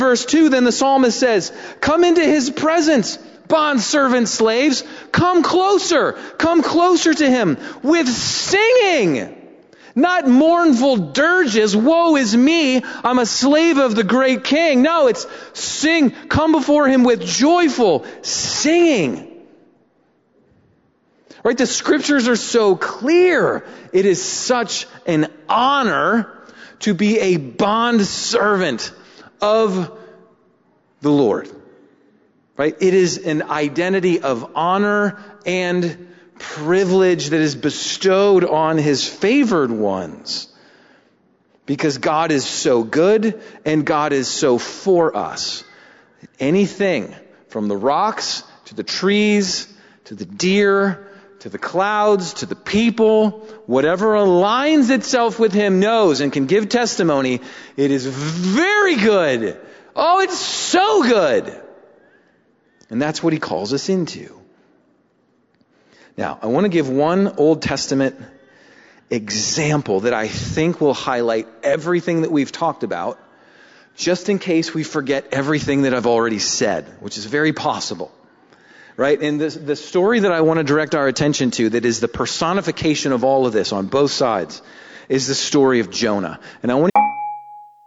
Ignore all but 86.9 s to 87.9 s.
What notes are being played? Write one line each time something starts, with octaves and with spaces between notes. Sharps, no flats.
G#5